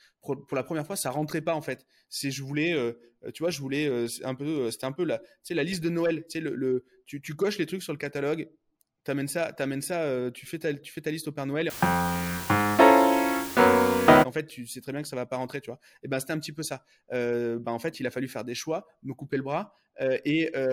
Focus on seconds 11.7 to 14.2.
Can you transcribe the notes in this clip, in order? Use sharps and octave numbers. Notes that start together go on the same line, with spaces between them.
F2
G#2
C#4 E4 F4 A4 C5 A#5
F#2 F#3 A#3 B3
C#2 D#3 E3 B3 E4 D#5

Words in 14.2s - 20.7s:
en fait, tu sais très bien que ça va pas rentrer, tu vois. Et ben c'était un petit peu ça. ben en fait, il a fallu faire des choix, me couper le bras et